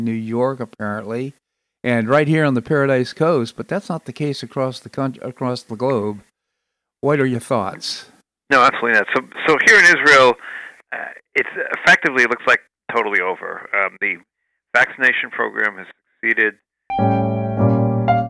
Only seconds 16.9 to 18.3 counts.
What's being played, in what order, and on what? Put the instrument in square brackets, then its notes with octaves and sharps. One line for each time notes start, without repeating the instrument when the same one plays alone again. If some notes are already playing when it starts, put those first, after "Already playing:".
Already playing: [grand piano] G5
A2 G3 C#4
A#2 G3 C#4
F5